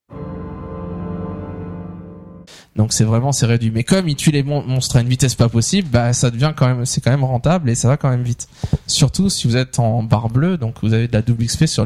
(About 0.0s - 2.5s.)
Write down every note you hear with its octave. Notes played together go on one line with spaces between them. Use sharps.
G1 C2 F2 D3 D#3 F3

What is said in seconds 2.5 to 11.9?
Donc c'est vraiment c'est réduit. Mais comme il tue les mon- monstres à une vitesse pas possible, bah ça devient quand même c'est quand même rentable et ça va quand même vite. Surtout si vous êtes en barre bleue, donc vous avez de la double XP sur